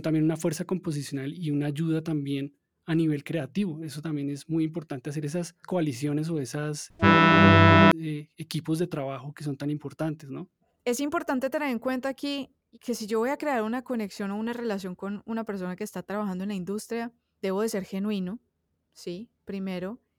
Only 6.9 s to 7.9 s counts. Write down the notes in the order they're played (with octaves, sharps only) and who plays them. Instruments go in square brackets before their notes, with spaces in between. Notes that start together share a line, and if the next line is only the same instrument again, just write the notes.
[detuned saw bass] G2 [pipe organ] E3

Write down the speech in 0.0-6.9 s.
también una fuerza composicional y una ayuda también a nivel creativo. Eso también es muy importante, hacer esas coaliciones o esos